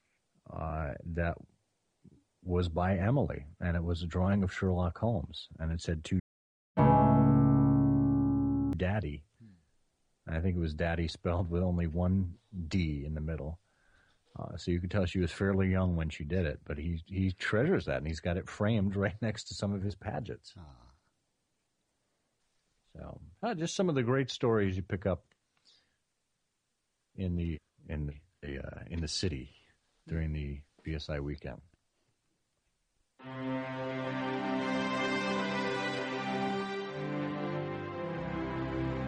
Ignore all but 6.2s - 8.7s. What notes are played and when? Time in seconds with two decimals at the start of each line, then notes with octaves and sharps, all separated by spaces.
6.77 C#2 A2 A3